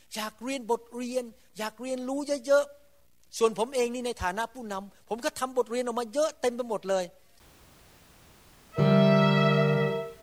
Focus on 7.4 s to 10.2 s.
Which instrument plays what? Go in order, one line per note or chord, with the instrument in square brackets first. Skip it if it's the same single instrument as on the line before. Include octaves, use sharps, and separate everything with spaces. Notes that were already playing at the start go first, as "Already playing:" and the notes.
[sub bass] D3 [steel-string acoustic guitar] F3 G3 [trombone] A#4 [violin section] E5